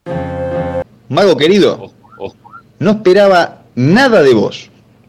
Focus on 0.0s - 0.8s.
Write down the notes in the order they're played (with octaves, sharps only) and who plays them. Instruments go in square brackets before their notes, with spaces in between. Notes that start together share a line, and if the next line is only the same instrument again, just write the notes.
[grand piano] F2 C#3 F3 [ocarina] C5
[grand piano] F2 C#3 F3